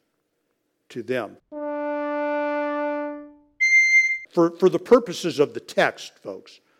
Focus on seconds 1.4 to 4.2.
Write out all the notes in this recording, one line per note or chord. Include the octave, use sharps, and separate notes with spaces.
D4
C7